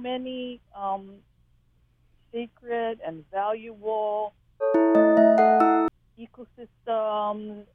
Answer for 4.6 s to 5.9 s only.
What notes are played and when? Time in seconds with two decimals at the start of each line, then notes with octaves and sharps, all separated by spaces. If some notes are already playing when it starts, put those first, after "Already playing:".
Already playing: A4 C#5
4.74 E4
4.95 A3 D#5
5.17 A3 E5
5.38 A4 F#5
5.60 E4 E6